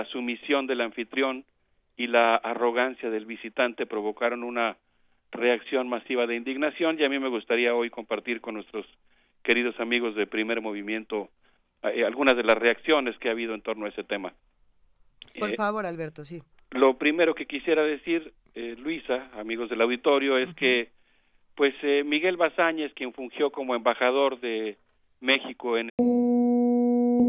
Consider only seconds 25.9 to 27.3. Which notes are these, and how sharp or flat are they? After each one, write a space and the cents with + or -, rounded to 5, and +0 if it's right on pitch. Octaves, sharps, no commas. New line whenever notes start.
B3 -35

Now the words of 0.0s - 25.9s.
sumisión del anfitrión y la arrogancia del visitante provocaron una reacción masiva de indignación y a mí me gustaría hoy compartir con nuestros queridos amigos de primer movimiento eh, algunas de las reacciones que ha habido en torno a ese tema. Por eh, favor, Alberto, sí. Lo primero que quisiera decir, eh, Luisa, amigos del auditorio, es que pues Miguel Bazáñez, quien fungió como embajador de México en